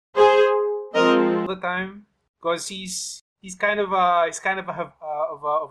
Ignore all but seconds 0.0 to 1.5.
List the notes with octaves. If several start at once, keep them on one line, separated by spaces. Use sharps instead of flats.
G#4 C5
F3 G#3 C4 A#4 D#5